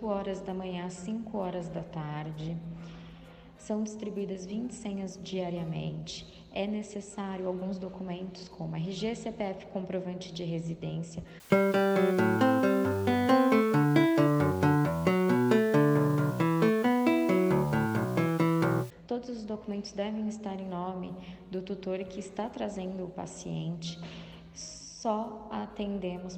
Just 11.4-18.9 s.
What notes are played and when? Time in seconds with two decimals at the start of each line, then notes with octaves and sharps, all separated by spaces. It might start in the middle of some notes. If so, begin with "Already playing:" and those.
11.52 G3
11.74 G3
11.96 F#3
12.18 A2
12.41 C4
12.63 G3
12.85 G2
13.07 B3
13.29 C4
13.52 A3
13.74 D3
13.96 E4
14.18 D3
14.40 F#2
14.63 D3
14.85 E2
15.07 F#3
15.29 B2
15.51 A3
15.74 D3
15.95 B1
16.18 B1
16.40 E3
16.62 A3
16.84 B3
17.07 E4
17.29 F#3
17.50 D2
17.73 A2
17.95 B1
18.17 E3
18.40 E3
18.62 B1